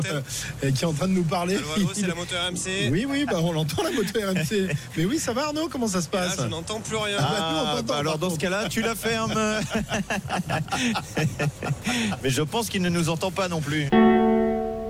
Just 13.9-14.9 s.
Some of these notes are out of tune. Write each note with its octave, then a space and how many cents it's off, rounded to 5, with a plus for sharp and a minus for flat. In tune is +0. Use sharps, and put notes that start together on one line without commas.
A3 +20 F#4 +0